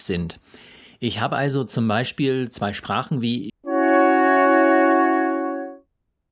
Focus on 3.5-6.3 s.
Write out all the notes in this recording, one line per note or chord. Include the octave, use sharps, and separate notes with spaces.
C#4 E4 F#4 C#5